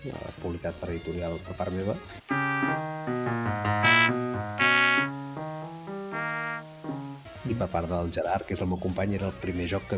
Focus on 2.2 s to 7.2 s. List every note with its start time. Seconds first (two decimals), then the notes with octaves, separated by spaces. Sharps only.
2.30 C#3 G4
2.62 C#3
2.68 D#3
3.07 B2
3.26 A#2
3.45 G#2
3.65 G#2
3.83 A#2 E4
4.08 B2
4.34 G#2
4.60 B2 C#4
4.97 C#3
5.37 D#3
5.62 E3
5.87 G3
6.12 D#3 A#3
6.84 D#3
6.89 C#3